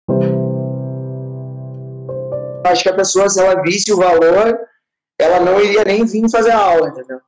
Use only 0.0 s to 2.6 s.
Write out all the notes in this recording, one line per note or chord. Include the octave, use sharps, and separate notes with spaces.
C3 E3 G3 C5
C5
D5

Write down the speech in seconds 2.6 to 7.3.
Eu acho que a pessoa, se ela visse o valor, ela não iria nem vir fazer a aula, entendeu?